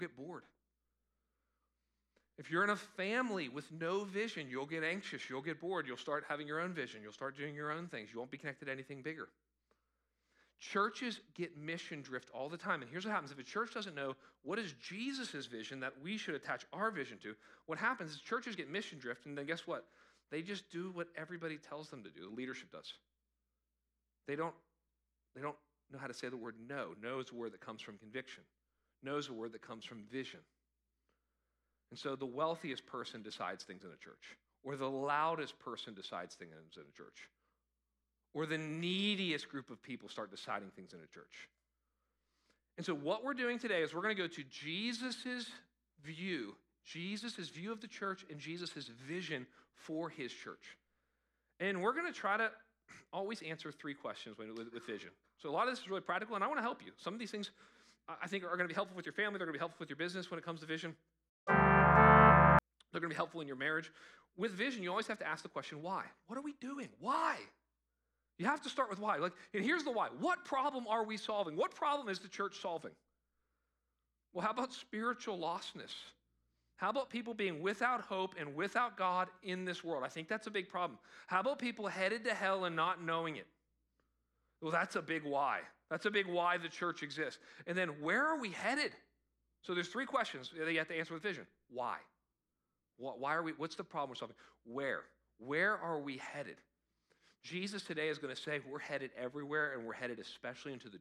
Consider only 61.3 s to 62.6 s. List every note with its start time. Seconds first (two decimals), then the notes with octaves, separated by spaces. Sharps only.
61.48 D2 D3 F3 G3 G4
61.96 A3 A4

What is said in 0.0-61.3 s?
get bored. If you're in a family with no vision, you'll get anxious, you'll get bored, you'll start having your own vision, you'll start doing your own things, you won't be connected to anything bigger. Churches get mission drift all the time. And here's what happens if a church doesn't know what is Jesus' vision that we should attach our vision to, what happens is churches get mission drift, and then guess what? They just do what everybody tells them to do. The leadership does. They don't, they don't know how to say the word no. No is a word that comes from conviction. No is a word that comes from vision. And so the wealthiest person decides things in a church, or the loudest person decides things in a church, or the neediest group of people start deciding things in a church. And so, what we're doing today is we're going to go to Jesus' view Jesus' view of the church and Jesus' vision for his church. And we're going to try to always answer three questions with, with, vision. So a lot of this is really practical, and I want to help you. Some of these things I think are going to be helpful with your family, they're going to be helpful with your business when it comes to vision.